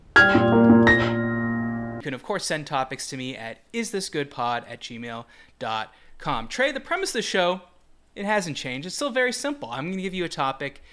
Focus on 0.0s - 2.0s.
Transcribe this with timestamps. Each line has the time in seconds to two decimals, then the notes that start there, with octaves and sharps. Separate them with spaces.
0.16 G3 F6 G#6
0.35 A#2
0.52 A#3
0.69 A#2
0.87 A#6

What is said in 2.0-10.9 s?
can, of course, send topics to me at isthisgoodpod at gmail.com. Trey, the premise of the show, it hasn't changed. It's still very simple. I'm going to give you a topic.